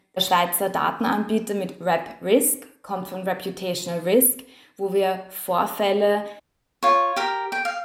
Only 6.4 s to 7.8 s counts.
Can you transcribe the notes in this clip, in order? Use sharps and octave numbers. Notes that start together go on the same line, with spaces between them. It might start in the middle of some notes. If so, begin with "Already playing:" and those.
F4 C#5
G4 A#4
G5
F5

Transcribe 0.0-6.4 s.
Schweizer Datenanbieter mit RepRisk, kommt von Reputational Risk, wo wir Vorfälle